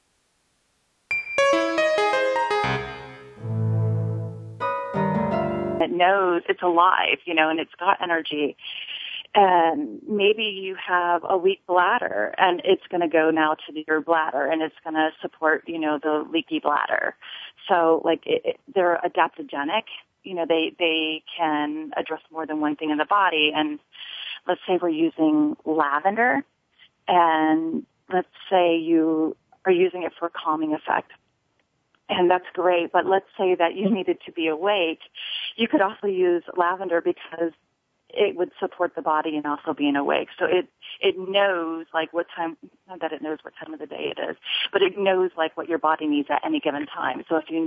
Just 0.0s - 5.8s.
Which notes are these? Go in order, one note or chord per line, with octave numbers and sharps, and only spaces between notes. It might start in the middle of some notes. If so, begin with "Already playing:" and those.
D7
C#5
E4
D#5
G#4
C5
A#5
G#4
C2
A2 E3
B4 C#5 D#5 B5 D#6
G2 D#3 D#5
D2
F4 E5 F5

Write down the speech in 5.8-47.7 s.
it knows it's alive, you know, and it's got energy and maybe you have a weak bladder and it's going to go now to your bladder and it's going to support, you know, the leaky bladder. So like it, it, they're adaptogenic. You know, they, they can address more than one thing in the body. And let's say we're using lavender and let's say you are using it for a calming effect and that's great. But let's say that you mm-hmm. needed to be awake. You could also use lavender because it would support the body and also being awake. So it it knows like what time not that it knows what time of the day it is, but it knows like what your body needs at any given time. So if you